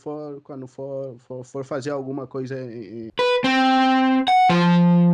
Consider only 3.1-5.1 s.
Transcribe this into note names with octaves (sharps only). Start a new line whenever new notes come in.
B4
C4
F#5
F3 C5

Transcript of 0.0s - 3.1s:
for quando for, for, for fazer alguma coisa